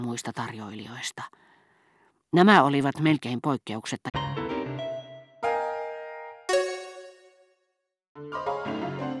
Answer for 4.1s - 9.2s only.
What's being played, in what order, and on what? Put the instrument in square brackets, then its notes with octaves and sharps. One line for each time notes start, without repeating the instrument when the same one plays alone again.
[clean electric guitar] C#2 G2 C#3 A#5 C6
D2 G2 D#3 B3 E4 A4
C4 C#4 D#4 G4 A#4
C3 D4
E5
[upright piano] A#4 D#5 F5 G5 G#5
[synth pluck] F#4 C#5
[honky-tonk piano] D3
C5 D#5 B5 C6 D6 F6
G#4 C#5 D#5 F5 A#5 B5
G1 A2 F#3 C#4 D#4 F7
F#2 C#3 F4
C4 D4 C5 F#5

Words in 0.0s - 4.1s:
muista tarjoilijoista. Nämä olivat melkein poikkeuksetta